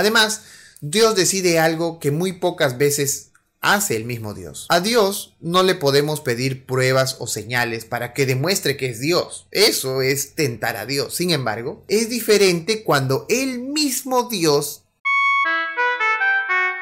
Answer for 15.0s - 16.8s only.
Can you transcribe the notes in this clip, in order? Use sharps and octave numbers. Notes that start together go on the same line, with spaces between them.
C#6
E4
B4
A4
G5
F#4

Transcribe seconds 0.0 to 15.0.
Además, Dios decide algo que muy pocas veces hace el mismo Dios. A Dios no le podemos pedir pruebas o señales para que demuestre que es Dios. Eso es tentar a Dios. Sin embargo, es diferente cuando el mismo Dios